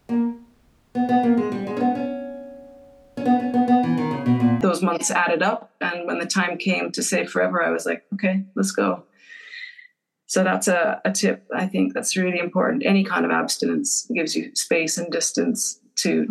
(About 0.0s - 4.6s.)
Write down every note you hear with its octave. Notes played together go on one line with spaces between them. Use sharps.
A#3
B3
B3
A#3
G#3
G3
G#3
C#4
B3
C#4
C#4
B3
C#4
B3
B3
E3
D#3
C#3
B2
A#2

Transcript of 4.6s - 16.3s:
those months added up and when the time came to say forever i was like okay let's go. So that's a, a tip i think that's really important. Any kind of abstinence gives you space and distance to mm-hmm.